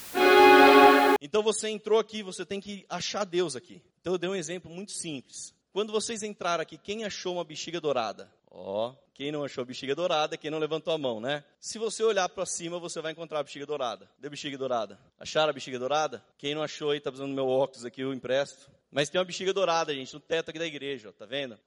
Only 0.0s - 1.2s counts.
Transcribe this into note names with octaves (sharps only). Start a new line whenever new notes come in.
C#4 D4 F#4 G#4 G#5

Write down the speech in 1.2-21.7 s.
Então você entrou aqui, você tem que achar Deus aqui. Então eu dei um exemplo muito simples. Quando vocês entraram aqui, quem achou uma bexiga dourada? Ó, oh, quem não achou bexiga dourada, quem não levantou a mão, né? Se você olhar para cima, você vai encontrar a bexiga dourada. Deu bexiga dourada? Acharam a bexiga dourada? Quem não achou aí, tá precisando do meu óculos aqui, eu empresto. Mas tem uma bexiga dourada, gente, no teto aqui da igreja, ó, tá vendo?